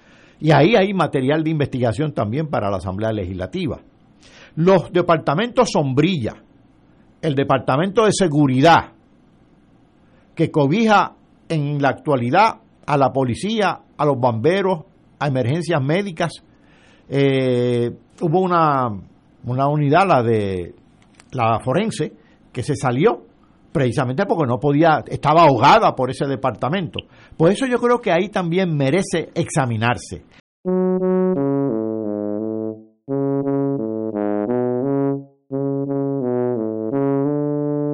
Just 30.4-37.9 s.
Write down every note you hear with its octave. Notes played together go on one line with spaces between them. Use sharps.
F#3
F#3
C#3
A2
G#2
A2
C#3
C#3
A2
G#2
B2
C#3
C#3
C#3
B2
A2
C#3
D3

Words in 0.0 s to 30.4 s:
Y ahí hay material de investigación también para la Asamblea Legislativa. Los departamentos sombrilla, el departamento de seguridad, que cobija en la actualidad a la policía, a los bomberos, a emergencias médicas. Eh, hubo una, una unidad, la de la forense, que se salió precisamente porque no podía, estaba ahogada por ese departamento. Por eso yo creo que ahí también merece examinarse.